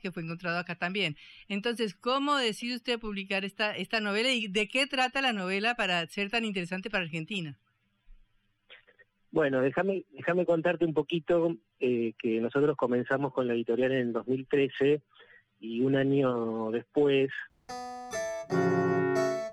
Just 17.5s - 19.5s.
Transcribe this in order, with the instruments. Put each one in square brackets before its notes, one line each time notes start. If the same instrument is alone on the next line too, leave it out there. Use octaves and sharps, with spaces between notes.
[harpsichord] B3
E4 A4 D6
[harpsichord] A1 F3 [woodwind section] C#3 C#4 F#4
[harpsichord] A3 E5 C#6